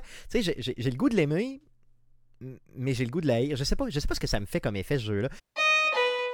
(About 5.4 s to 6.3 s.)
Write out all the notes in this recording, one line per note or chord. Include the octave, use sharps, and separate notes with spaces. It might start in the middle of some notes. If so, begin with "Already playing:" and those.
D#5
B4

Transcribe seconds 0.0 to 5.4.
Tu sais, j'ai- j'ai j'ai le goût de l'aimer, mais j'ai le goût de l'haïr. Je sais pas, je sais pas ce que ça me fait comme effet ce jeu-là,